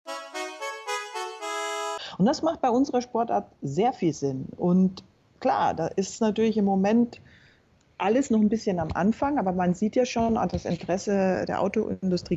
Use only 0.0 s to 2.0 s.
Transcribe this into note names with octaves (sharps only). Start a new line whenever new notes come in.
C#4 E4
D#4 F#4
A4 C#5
G#4 B4
F#4 A4
E4 G#4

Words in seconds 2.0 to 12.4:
Und das macht bei unserer Sportart sehr viel Sinn. Und klar, da ist natürlich im Moment alles noch ein bisschen am Anfang, aber man sieht ja schon, das Interesse der Autoindustrie